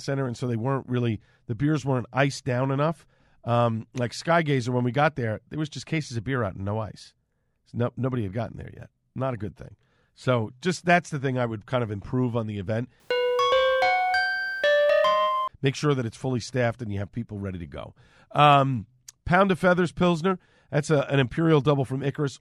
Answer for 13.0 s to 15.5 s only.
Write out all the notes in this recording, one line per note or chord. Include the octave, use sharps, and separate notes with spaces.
B4
C#6
C5
F#5
G6
D5
D#5
C6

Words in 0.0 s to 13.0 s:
Center, and so they weren't really the beers weren't iced down enough. Um, like Skygazer, when we got there, there was just cases of beer out and no ice. No, nobody had gotten there yet. Not a good thing. So just that's the thing I would kind of improve on the event.